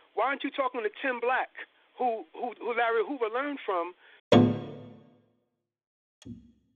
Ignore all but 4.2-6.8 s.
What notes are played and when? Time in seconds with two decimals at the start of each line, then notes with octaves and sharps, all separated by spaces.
4.32 E2 A2 D3 F4 C#6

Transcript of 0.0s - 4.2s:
Why aren't you talking to Tim Black, who who, who Larry Hoover learned from,